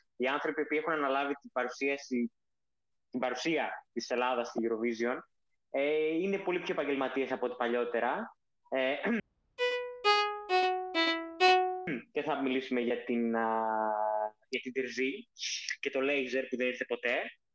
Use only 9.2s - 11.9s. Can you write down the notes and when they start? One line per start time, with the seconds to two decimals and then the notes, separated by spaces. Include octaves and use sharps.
9.59 B4
10.05 G#4
10.50 F#4
10.95 E4
11.40 F#4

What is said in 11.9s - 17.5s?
και θα μιλήσουμε για την, α, για την Τερζή και το λέιζερ που δεν ήρθε ποτέ.